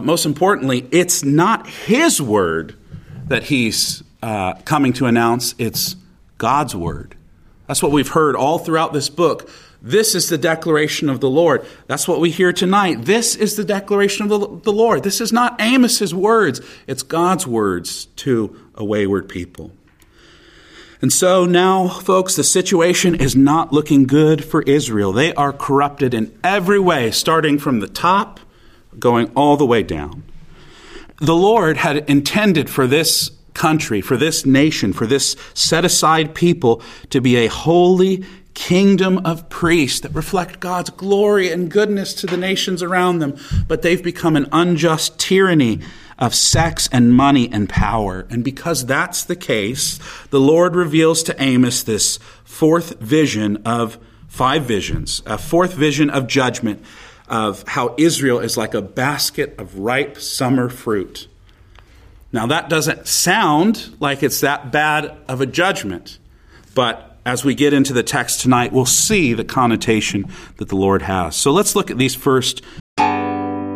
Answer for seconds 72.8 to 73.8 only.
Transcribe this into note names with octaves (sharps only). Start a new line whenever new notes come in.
G2 B3 G#4 G#5 A5